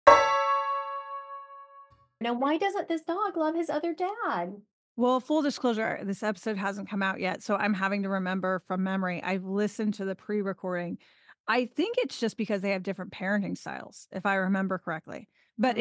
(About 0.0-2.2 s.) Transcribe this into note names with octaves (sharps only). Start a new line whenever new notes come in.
C#5 A5 C#6 E6 B6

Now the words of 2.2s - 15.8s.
Now, why doesn't this dog love his other dad? Well, full disclosure, this episode hasn't come out yet. So I'm having to remember from memory. I've listened to the pre recording. I think it's just because they have different parenting styles, if I remember correctly. But mm-hmm.